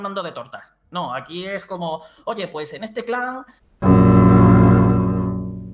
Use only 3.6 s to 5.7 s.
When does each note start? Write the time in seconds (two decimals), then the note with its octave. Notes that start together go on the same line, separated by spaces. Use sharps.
3.82 A#1 F#2